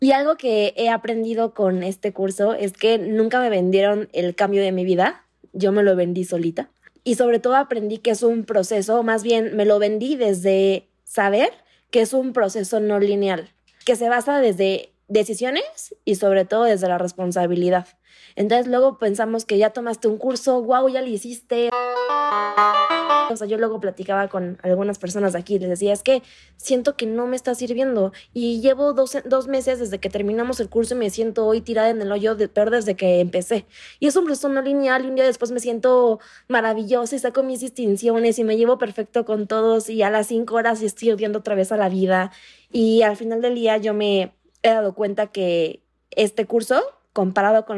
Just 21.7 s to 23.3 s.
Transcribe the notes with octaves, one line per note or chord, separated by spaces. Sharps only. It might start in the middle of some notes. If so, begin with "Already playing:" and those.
B3
B4
D4
G#3
G#3
D5
E4
D4